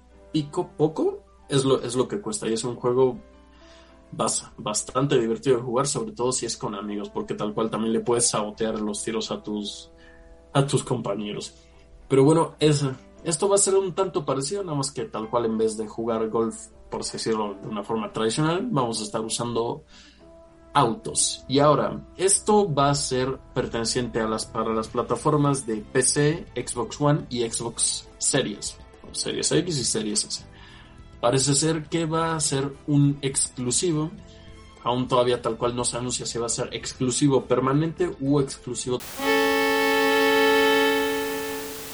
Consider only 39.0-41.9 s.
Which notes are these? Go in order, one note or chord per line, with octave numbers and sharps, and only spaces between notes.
C#4 A4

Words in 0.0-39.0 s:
pico poco es lo, es lo que cuesta y es un juego bas- bastante divertido de jugar, sobre todo si es con amigos, porque tal cual también le puedes sabotear los tiros a tus, a tus compañeros. Pero bueno, es, esto va a ser un tanto parecido, nada más que tal cual en vez de jugar golf, por así decirlo, de una forma tradicional, vamos a estar usando autos. Y ahora, esto va a ser perteneciente a las, para las plataformas de PC, Xbox One y Xbox Series, Series X y Series S. Parece ser que va a ser un exclusivo. Aún todavía tal cual no se anuncia si va a ser exclusivo permanente u exclusivo